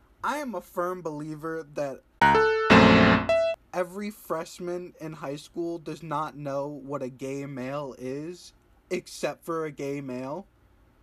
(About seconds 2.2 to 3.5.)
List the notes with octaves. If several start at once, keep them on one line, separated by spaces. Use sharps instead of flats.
C#2 A#5 F#6
A4
A#1 F#2 A3 C4 E7
E5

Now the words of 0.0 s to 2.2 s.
I am a firm believer that